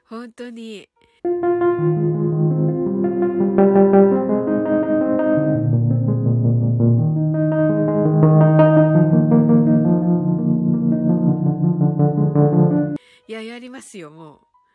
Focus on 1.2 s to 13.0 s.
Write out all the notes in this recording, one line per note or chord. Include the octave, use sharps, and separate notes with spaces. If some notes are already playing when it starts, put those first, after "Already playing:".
F4
F4
F4
D#3
G#3
G#3
D#3
C4
F4
G3
F4
F4
G3
G3
G3
G3
C4
G#3
D#4
D#4
D#4
C4
D#4
D3
A#2
A#2
C4
G#3
A#2
A#2
A#2
A#2
D#3
D#4
D#4
D#4
G#3
G#3
D#3
D#3
D#4
D#4
D#4
F3
A#3
A#3
A#3
D#4
F3
F3
D3
A#3
F3
A#3
D#4
F3
D3
D3
F3
D3
D3
G#3
D3
F3
D4